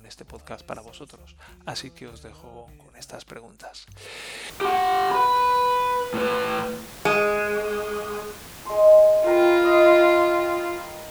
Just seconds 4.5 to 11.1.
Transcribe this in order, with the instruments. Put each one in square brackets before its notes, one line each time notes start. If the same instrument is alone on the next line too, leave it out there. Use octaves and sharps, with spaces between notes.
[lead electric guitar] G4 F#5
B4 B5
A2 B4
[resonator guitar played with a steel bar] G#3
[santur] G#3 C6
[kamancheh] F4 [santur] A#4 B4 G5
[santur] D#5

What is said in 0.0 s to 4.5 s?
en este podcast para vosotros. Así que os dejo con estas preguntas.